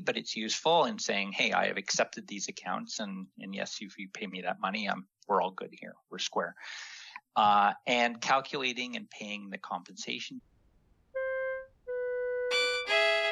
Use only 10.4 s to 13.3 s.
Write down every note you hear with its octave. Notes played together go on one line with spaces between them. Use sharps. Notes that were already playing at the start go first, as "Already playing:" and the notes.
C5
B4
D6 F#6
G#4 E5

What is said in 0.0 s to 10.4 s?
but it's useful in saying, "Hey, I have accepted these accounts, and and yes, if you pay me that money, I'm we're all good here. We're square." Uh, and calculating and paying the compensation